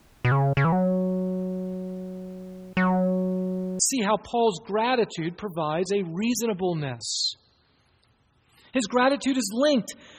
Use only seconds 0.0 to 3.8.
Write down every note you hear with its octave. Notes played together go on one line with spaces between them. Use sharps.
B2
C#3
C#3
E3
F#3
F#3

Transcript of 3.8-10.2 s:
see how Paul's gratitude provides a reasonableness. His gratitude is linked